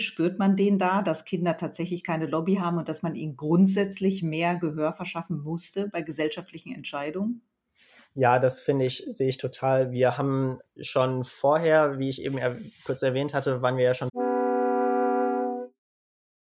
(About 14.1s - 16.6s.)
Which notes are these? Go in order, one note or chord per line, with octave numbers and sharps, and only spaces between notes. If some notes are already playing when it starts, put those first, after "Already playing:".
B3 C#4 G4 B4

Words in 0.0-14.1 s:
Spürt man den da, dass Kinder tatsächlich keine Lobby haben und dass man ihnen grundsätzlich mehr Gehör verschaffen musste bei gesellschaftlichen Entscheidungen? Ja, das finde ich, sehe ich total. Wir haben schon vorher, wie ich eben er kurz erwähnt hatte, waren wir ja schon